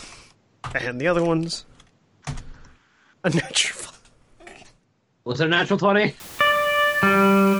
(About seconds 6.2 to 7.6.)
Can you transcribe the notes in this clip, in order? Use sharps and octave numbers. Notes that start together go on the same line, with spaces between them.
D5
G3